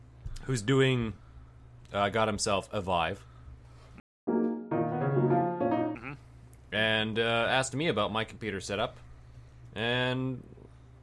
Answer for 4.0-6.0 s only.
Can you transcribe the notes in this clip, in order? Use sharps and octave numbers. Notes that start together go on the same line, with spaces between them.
F#3 A#3 D#4 G#4
A#2 D#3 D#4
B3
C#3 C#4
F#3 A#3 D#4 G#4
F3 F4
A#2 C#4
D#4